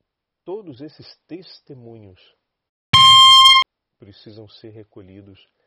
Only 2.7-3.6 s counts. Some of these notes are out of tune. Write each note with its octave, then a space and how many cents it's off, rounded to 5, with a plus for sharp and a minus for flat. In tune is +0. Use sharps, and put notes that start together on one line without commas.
C6 +20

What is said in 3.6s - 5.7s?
precisam ser recolhidos